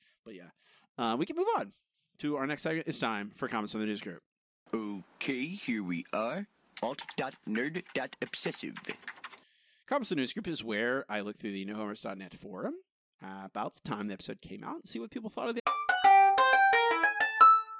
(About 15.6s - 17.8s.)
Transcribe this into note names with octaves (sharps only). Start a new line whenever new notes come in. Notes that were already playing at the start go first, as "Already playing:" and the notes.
D6
F#5
G4
C5
G5
A#4
E4
G#5
A5
E6